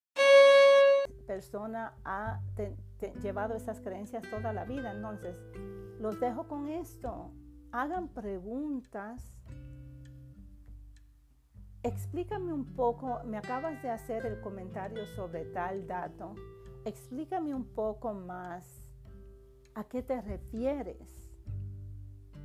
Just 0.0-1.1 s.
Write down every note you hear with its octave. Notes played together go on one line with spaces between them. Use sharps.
C#5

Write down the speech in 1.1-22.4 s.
persona ha llevado esas creencias toda la vida. Entonces, los dejo con esto. Hagan preguntas. Explícame un poco, me acabas de hacer el comentario sobre tal dato. Explícame un poco más a qué te refieres.